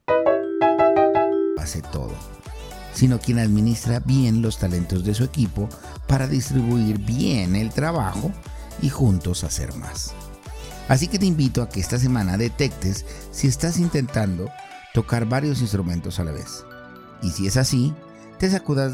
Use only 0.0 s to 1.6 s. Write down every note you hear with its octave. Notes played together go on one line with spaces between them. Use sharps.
E4 B4 D#5
G4 C#5 E5
E4
E4 E5 G#5
G4 E5 G#5
G4 D#5 G5
G4 E5 G#5
E4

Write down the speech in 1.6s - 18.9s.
hace todo, sino quien administra bien los talentos de su equipo para distribuir bien el trabajo y juntos hacer más. Así que te invito a que esta semana detectes si estás intentando tocar varios instrumentos a la vez. Y si es así, te sacudas